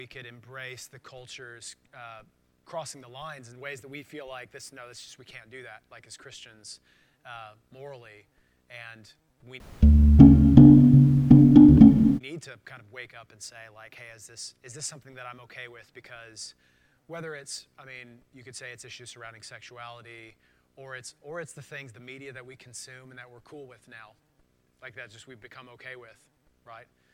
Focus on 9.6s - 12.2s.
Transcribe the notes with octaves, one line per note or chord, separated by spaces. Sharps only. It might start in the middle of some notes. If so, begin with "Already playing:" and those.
D2
C#3 A3 C#4
C#3 B3 D4
C#3
C#3 B3 D4
B3 D4
D2
A3 C#4